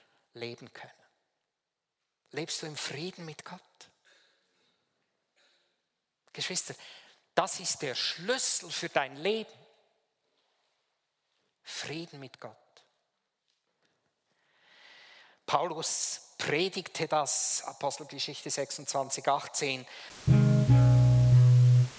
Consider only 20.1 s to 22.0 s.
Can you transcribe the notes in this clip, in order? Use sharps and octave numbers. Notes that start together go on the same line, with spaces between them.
C3 D#3 G3 G#3
B1 B2 C#4
B2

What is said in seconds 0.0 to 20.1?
leben können. Lebst du im Frieden mit Gott? Geschwister, das ist der Schlüssel für dein Leben. Frieden mit Gott. Paulus predigte das, Apostelgeschichte 26, 18,